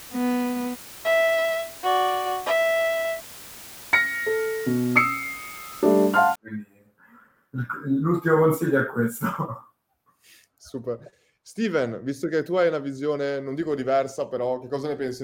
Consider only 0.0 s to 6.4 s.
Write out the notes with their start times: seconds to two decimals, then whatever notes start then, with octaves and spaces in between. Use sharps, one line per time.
0.14 B3
1.06 E5
1.83 F#4 D5
2.47 E5
3.93 F6 A#6 C#7
4.26 A4
4.66 B2
4.96 D#6 E6 C7 C#7
5.83 G3 A3 D4
6.14 F5 F#5 A5 C6 F6